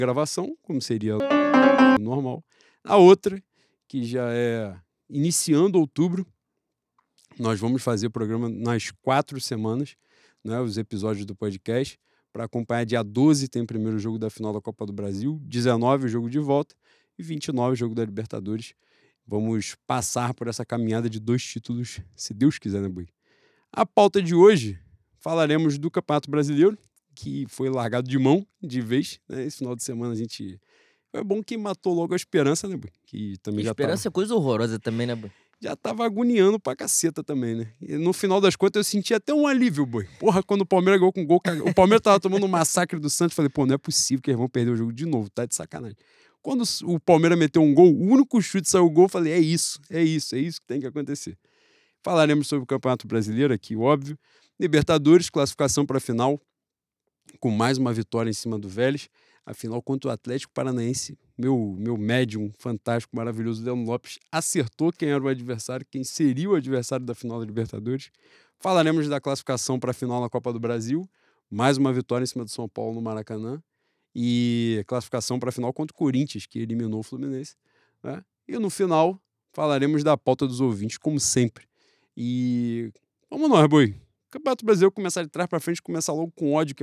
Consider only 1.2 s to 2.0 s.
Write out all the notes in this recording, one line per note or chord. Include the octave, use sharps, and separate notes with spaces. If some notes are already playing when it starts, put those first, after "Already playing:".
Already playing: C#4
D4
C4
C#4
C4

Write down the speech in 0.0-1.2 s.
gravação, como seria